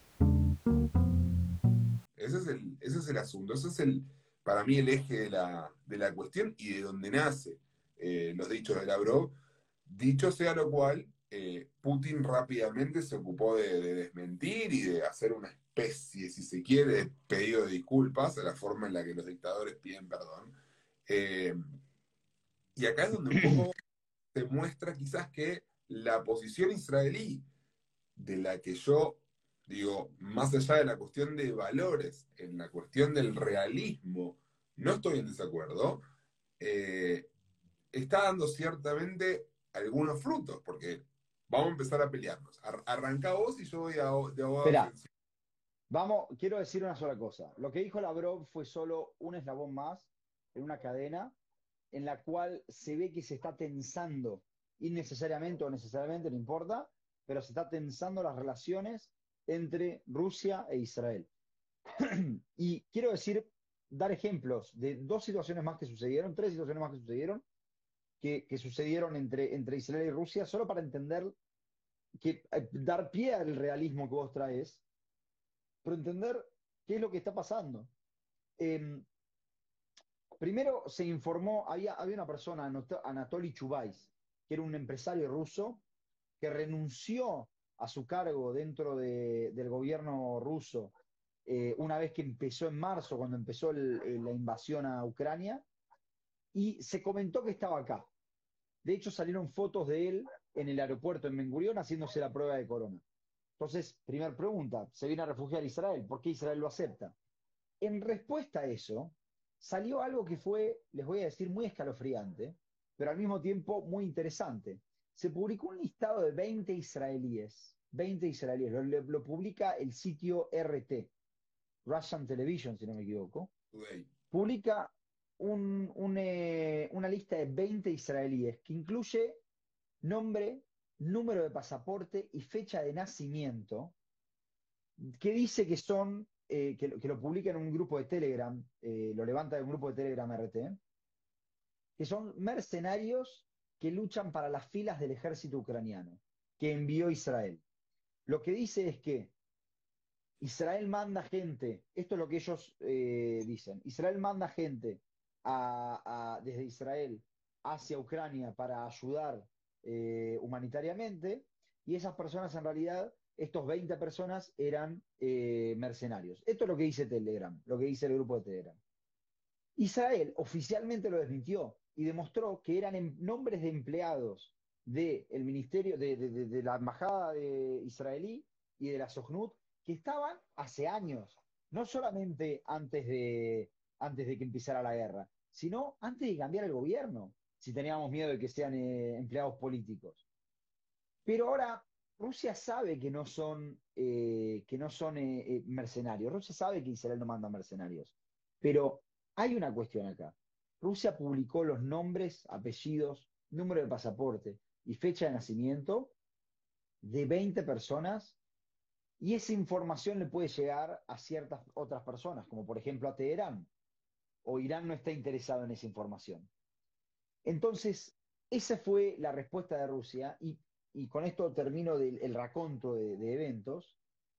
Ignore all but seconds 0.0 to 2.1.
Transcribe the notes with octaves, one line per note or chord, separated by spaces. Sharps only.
E2 C#3 G#3 D4
D2 F#3 A#3
E1 F2 F3 B3
A#2 F#3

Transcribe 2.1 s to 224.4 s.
Ese es el, ese es el asunto, ese es el, para mí el eje de la, de la cuestión y de donde nace eh, los dichos de Lavrov. Dicho sea lo cual, eh, Putin rápidamente se ocupó de, de desmentir y de hacer una especie, si se quiere, de pedido de disculpas a la forma en la que los dictadores piden perdón. Eh, y acá es donde un poco se muestra quizás que la posición israelí, de la que yo digo, más allá de la cuestión de valores, en la cuestión del realismo, no estoy en desacuerdo, eh, está dando ciertamente algunos frutos, porque vamos a empezar a pelearnos. Ar- arranca vos y yo voy a, de abogado. Vamos, quiero decir una sola cosa. Lo que dijo Lavrov fue solo un eslabón más en una cadena en la cual se ve que se está tensando, innecesariamente o necesariamente, no importa, pero se está tensando las relaciones entre Rusia e Israel. Y quiero decir, dar ejemplos de dos situaciones más que sucedieron, tres situaciones más que sucedieron, que, que sucedieron entre, entre Israel y Rusia, solo para entender que eh, dar pie al realismo que vos traes, pero entender qué es lo que está pasando. Eh, primero se informó, había, había una persona, Anat- Anatoly Chubais, que era un empresario ruso, que renunció a su cargo dentro de, del gobierno ruso eh, una vez que empezó en marzo, cuando empezó eh, la invasión a Ucrania, y se comentó que estaba acá. De hecho, salieron fotos de él en el aeropuerto en Ben Gurion haciéndose la prueba de corona. Entonces, primera pregunta, se viene a refugiar a Israel, ¿por qué Israel lo acepta? En respuesta a eso, salió algo que fue, les voy a decir, muy escalofriante, pero al mismo tiempo muy interesante. Se publicó un listado de 20 israelíes, 20 israelíes, lo, lo publica el sitio RT, Russian Television, si no me equivoco, publica un- un, eh, una lista de 20 israelíes que incluye nombre, número de pasaporte y fecha de nacimiento, que dice que son, eh, que, lo- publica en un grupo de Telegram, eh, lo levanta de un grupo de Telegram RT, que son mercenarios que luchan para las filas del ejército ucraniano, que envió Israel. Lo que dice es que Israel manda gente, esto es lo que ellos eh, dicen, Israel manda gente desde Israel hacia Ucrania para ayudar humanitariamente y esas personas en realidad, estos 20 personas eran eh, mercenarios. Esto es lo que dice Telegram, lo que dice el grupo de Telegram. Israel oficialmente lo desmintió y demostró que eran em- nombres de empleados del ministerio, de, la embajada de israelí y de la Sojnut, que estaban hace años, no solamente antes de, antes de que empezara la guerra, sino antes de cambiar el gobierno, si teníamos miedo de que sean eh, empleados políticos. Pero ahora Rusia sabe que no son, eh, que no son eh, eh, mercenarios. Rusia sabe que Israel no manda mercenarios. Pero hay una cuestión acá. Rusia publicó los nombres, apellidos, número de pasaporte y fecha de nacimiento de 20 personas y esa información le puede llegar a ciertas otras personas, como por ejemplo a Teherán, o Irán no está interesado en esa información. Entonces, esa fue la respuesta de Rusia y, y con esto termino el raconto de, eventos.